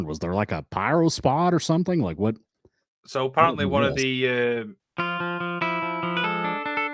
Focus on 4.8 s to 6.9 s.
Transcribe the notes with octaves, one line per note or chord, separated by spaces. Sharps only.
F3 F4
F3
F3
F3 E4
F3
F3
B4
G#3 A4
D4
D4
A4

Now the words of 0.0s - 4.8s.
Was there like a pyro spot or something? Like, what? So apparently, be one of the uh,